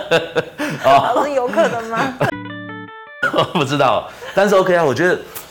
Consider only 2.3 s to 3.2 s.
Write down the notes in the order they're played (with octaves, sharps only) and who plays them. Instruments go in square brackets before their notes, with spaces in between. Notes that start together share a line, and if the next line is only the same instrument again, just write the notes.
[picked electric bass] A2 F#3 D4 [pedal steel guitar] B4
[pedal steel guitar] B4
D5
A4
A4
D5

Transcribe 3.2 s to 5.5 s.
不知道，但是 OK 啊，我觉得，